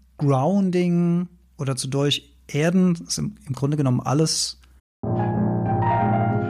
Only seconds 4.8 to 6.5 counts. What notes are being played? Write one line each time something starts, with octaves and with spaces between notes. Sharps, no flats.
A#1 G#2 F3
G#5
A#1 G#2 F3
A#1 G#2 F3 G5
A#5
F5
A#1 G#2 F3 G5
F5
C3 F3 G#3